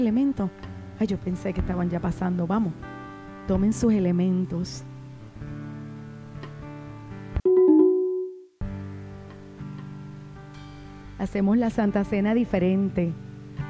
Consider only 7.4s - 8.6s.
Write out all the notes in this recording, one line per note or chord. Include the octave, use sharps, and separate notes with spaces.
F#4
F#4
D#4
F#4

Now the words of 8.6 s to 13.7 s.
hacemos la Santa Cena diferente.